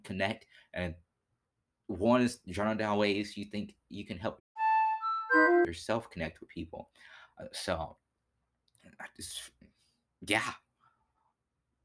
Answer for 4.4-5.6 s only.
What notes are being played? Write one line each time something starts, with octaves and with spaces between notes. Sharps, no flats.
A5
E6
D#4 B4 C6 G6
F4